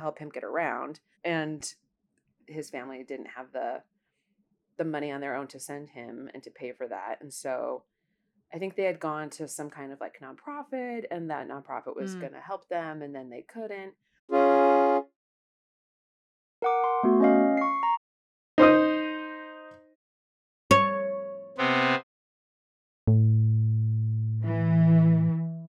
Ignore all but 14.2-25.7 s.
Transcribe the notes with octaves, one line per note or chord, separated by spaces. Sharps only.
C#4 F4 G#4
A#4 F#5 D6
C6
A3 B3 F#4
C#4 D#5 F5
C#6 C7
A#5
D#4 C5 D#5 D#6
C#5
C3 B3 C4
A2
E3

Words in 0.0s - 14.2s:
help him get around and his family didn't have the the money on their own to send him and to pay for that and so i think they had gone to some kind of like nonprofit and that nonprofit was Mm. going to help them and then they couldn't